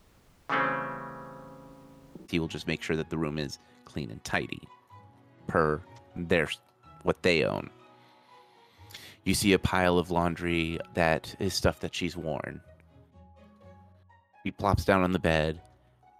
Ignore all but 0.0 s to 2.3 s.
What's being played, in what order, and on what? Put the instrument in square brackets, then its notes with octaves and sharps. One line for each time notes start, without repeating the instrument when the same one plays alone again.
[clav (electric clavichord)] C#3 E3 G3 A3 C4 C#4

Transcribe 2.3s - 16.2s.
He will just make sure that the room is clean and tidy per their what they own. You see a pile of laundry that is stuff that she's worn. He plops down on the bed.